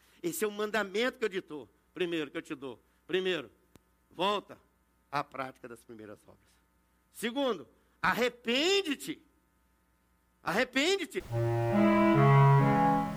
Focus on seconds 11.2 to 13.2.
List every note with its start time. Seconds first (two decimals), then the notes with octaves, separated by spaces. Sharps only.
11.31 A#2
11.72 G#3 E4
12.15 C#3
12.57 E3 G#3 C#4